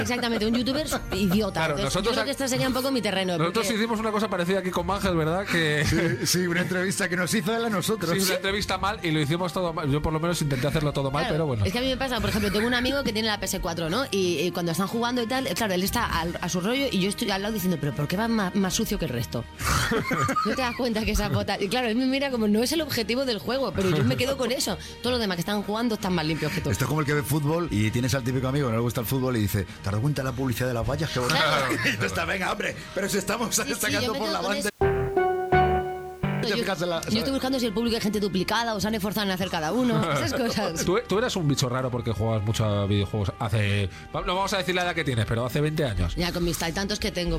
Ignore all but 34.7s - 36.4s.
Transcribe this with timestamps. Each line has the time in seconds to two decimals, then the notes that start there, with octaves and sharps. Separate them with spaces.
34.81 E1 E2 C3 G4 G5
35.17 F#4 F#5
35.52 D2 D3 G3 F#4 F#5
36.23 D3 G3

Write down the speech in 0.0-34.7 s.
Exactamente, un youtuber idiota. Claro, Entonces, nosotros yo creo que este sería un poco mi terreno. Nosotros porque- hicimos una cosa parecida aquí con Mangel, ¿verdad? Que... Sí, sí, una entrevista que nos hizo él a nosotros. Sí, una entrevista mal y lo hicimos todo mal. Yo por lo menos intenté hacerlo todo mal, Claro, pero bueno. Es que a mí me pasa, por ejemplo, tengo un amigo que tiene la PS4, ¿no? Y, y cuando están jugando y tal, claro, él está al- a su rollo y yo estoy al lado diciendo, pero ¿por qué va más, más sucio que el resto? no te das cuenta que esa bota. Y claro, él me mira como no es el objetivo del juego, pero yo me quedo con eso. Todos los demás que están jugando están más limpios que tú. Esto es como el que ve fútbol y tienes al típico amigo que no le gusta el fútbol y dice, ¿te dado cuenta de la publicidad de las vallas? Qué bonito. Y tú estás, venga, hombre, pero si estamos Sí, sí, yo me por la banda,